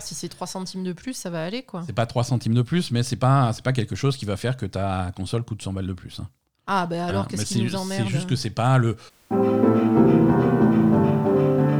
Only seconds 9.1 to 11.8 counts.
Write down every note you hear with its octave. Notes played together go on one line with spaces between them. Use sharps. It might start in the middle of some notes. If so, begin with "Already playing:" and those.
A2 G3 C4
A#2 A3 E4 A4
D2 C3 E3 A#3
E1 E2 C3 G3 A#3
A1 A2 E3
G2 D3 A3 D4
D3 G3 C4
D3 A3